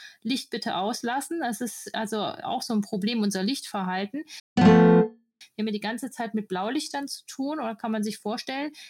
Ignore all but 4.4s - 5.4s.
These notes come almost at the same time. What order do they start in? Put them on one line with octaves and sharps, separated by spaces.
B3 F3 A3